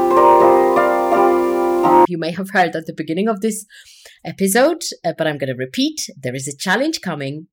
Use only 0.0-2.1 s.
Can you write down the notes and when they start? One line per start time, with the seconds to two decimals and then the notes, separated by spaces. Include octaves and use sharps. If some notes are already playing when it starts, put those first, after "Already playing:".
Already playing: G3 C4 F4 G4
0.10 C5
0.16 A#4 D5
0.40 G3 C4 F4 C5 D#5
0.76 D5 F5
1.12 G3 C4 F4 D5 F5
1.83 F3 C4 D#4